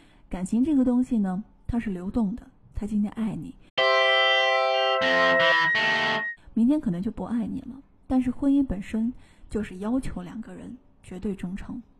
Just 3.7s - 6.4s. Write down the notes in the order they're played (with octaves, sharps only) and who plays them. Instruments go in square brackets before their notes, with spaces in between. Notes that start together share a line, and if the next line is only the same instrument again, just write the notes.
[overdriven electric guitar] G4 [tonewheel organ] C5 E5 [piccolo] B6
[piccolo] F7
[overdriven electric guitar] F2 C4 [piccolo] A#6
[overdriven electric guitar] E3
D#2 A3